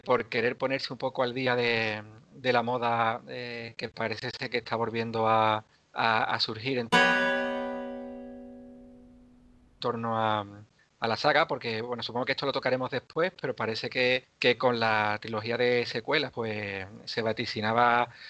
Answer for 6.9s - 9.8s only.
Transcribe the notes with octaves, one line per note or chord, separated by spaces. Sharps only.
B3 G4 B4 C#5 D#5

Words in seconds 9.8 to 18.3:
torno a a la saga, porque bueno, supongo que esto lo tocaremos después, pero parece que, que con la trilogía de secuelas, pues se vaticinaba